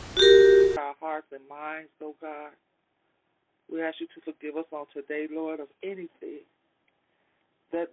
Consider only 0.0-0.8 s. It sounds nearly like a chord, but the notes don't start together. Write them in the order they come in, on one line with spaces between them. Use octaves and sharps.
F#4 G4 A#4